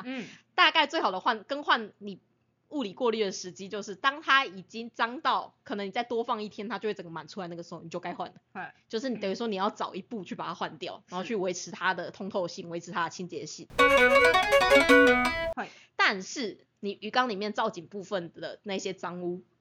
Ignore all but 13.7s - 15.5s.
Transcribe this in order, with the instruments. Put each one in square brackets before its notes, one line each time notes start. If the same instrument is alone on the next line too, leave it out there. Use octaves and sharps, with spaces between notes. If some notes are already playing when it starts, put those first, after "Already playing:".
[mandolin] C#4 [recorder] B4
[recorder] C#5
[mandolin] B3 [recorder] B4
[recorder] C#5
[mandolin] C#4
[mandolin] E4 [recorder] B4
[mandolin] F#4
G#4
[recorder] C#5
[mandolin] F#4 B4
[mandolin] G#4 [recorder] C#5
[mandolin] C#4
E4
[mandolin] C#4 [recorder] B4
[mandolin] B3
E4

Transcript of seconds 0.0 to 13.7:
嗯，大概最好的换更换你物理过滤的时机，就是当它已经脏到可能你再多放一天，它就会整个满出来，那个时候你就该换了。嗨，就是你等于说你要早一步去把它换掉，然后去维持它的通透性，维持它的清洁性。